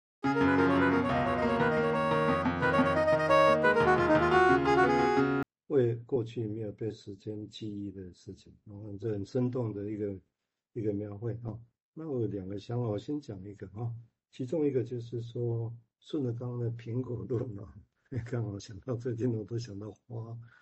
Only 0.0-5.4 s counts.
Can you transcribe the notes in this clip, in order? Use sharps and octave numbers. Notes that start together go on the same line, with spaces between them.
C#3 G#4
A#4
F#2
B4
F3 A#4
C#5
F#2 B4
B2 A#4
C#5
C#2 D#5
C#2 C#5
D#5
A#3
C#5
D#3 B4
D#5
A#3
C#5
A#3 C#5
D#3
F2
F2
D#3 B4
C#5
F2
C#5
D#4 D#5
D#5
D#3
D#5
D#4 C#5
A#3
G#3 B4
A#4
D#2
F#4
D#2 F4
D#4
D#2
F4
F4 F#4
C#3
F4 G#4
F#4
B3 G#4
F#4
C#3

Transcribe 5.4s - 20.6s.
为过去没有被时间记忆的事情，然后这很生动的一个一个描绘啊。那我有两个想法，我先讲一个啊，其中一个就是说，顺着刚刚的苹果论嘛，刚好想到最近我都想到花，